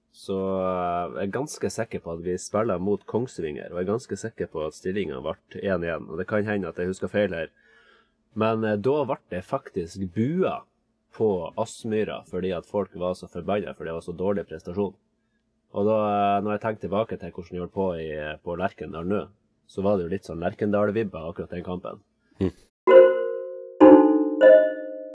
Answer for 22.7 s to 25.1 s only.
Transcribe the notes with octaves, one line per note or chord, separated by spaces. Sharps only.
F#4 A#4 C5
D4 D#4 F#4 A4 C5
C5 D#5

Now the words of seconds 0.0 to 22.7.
så eh, jeg er ganske sikker på at vi spiller mot Kongsvinger, og jeg er ganske sikker på at stillinga ble 1-1. Og det kan hende at jeg husker feil her. Men eh, da ble det faktisk bua på Aspmyra fordi at folk var så forbanna for det var så dårlig prestasjon. Og da, eh, når jeg tenker tilbake til hvordan det holdt på i, på Lerkendal nå, så var det jo litt sånn Lerkendal-vibber akkurat den kampen.